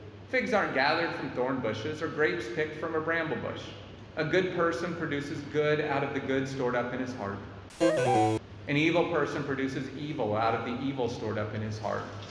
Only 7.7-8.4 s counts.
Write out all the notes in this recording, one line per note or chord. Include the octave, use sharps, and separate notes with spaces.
E3 C5
D#5
C3 B4
B2 G5
A2 F#5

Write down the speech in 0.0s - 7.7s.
Figs aren't gathered from thorn bushes or grapes picked from a bramble bush. A good person produces good out of the good stored up in his heart.